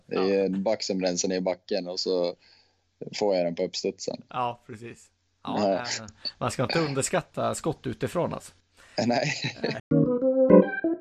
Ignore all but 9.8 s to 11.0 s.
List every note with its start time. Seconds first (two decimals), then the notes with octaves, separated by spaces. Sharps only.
9.91 D#3 A#3 C#4
10.06 B3
10.22 C4
10.50 F#3 G#3 D4 B4 C5
10.62 G5
10.84 E4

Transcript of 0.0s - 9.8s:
Det är ja. en back som rensar ner backen och så får jag den på uppstudsen. Ja, precis. Ja, man ska inte underskatta skott utifrån alltså. Nej,